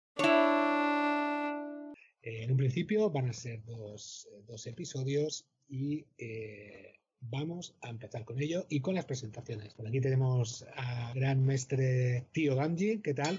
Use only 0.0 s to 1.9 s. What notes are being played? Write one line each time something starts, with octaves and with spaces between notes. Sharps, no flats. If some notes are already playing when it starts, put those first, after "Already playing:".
D4 E4 C#5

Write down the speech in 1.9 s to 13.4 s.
Eh, en un principio van a ser dos, episodios y eh, vamos a empezar con ello y con las presentaciones. Por aquí tenemos a gran mestre Tío Gamji, ¿qué tal?